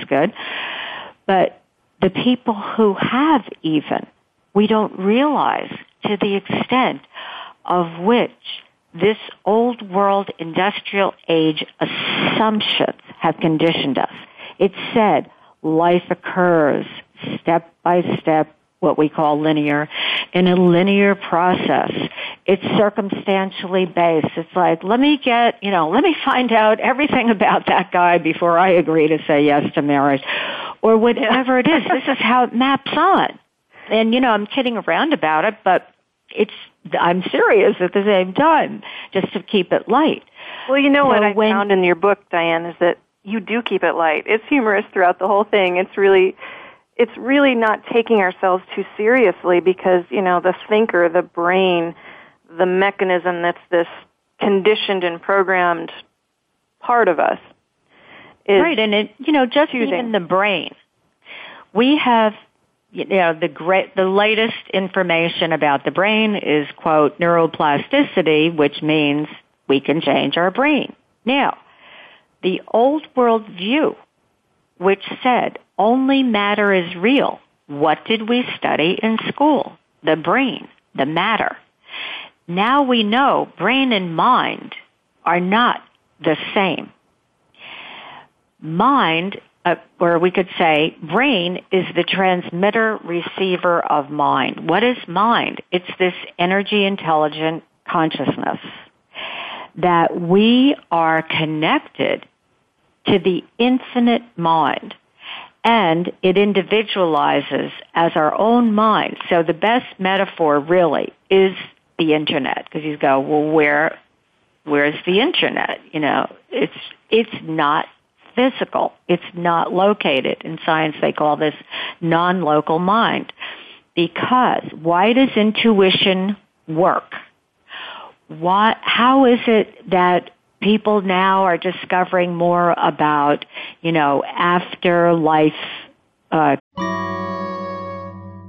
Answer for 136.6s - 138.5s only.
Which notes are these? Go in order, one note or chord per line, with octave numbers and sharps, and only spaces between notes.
G2 F#3 E4 C#5 B5 D6 A#6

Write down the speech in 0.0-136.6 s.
good. But the people who have even, we don't realize to the extent of which this old world industrial age assumptions have conditioned us. It said life occurs step by step, what we call linear, in a linear process. It's circumstantially based. It's like, let me get, you know, let me find out everything about that guy before I agree to say yes to marriage. Or whatever it is. This is how it maps on. And, you know, I'm kidding around about it, but it's I'm serious at the same time, just to keep it light. Well, you know so what I when, found in your book, Dianne, is that you do keep it light. It's humorous throughout the whole thing. It's really it's really not taking ourselves too seriously because, you know, the thinker, the brain, the mechanism that's this conditioned and programmed part of us. right, and it, you know, just choosing. even the brain. We have you know, the great, the latest information about the brain is, quote, neuroplasticity, which means we can change our brain. Now, the old world view, which said only matter is real, what did we study in school? The brain, the matter. Now we know brain and mind are not the same. Mind uh, or we could say brain is the transmitter receiver of mind. What is mind? It's this energy intelligent consciousness that we are connected to the infinite mind and it individualizes as our own mind. So the best metaphor really is the internet because you go, well, where, where's the internet? You know, it's, it's not physical. It's not located. In science, they call this non-local mind. Because why does intuition work? Why, how is it that people now are discovering more about, you know, afterlife uh,